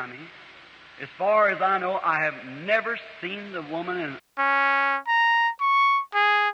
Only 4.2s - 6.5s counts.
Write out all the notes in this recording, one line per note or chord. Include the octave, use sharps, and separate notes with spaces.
C#4
A#5
C#6
G#4